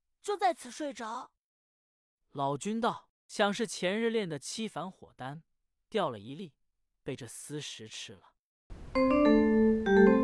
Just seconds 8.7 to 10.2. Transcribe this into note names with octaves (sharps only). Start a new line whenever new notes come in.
C4 C5
D4 D5
A3 A4
G3 G4
A3 A4
C4 C5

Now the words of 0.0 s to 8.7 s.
就在此睡着。”老君道：“想是前日炼的七凡火丹，掉了一粒，被这厮食吃了。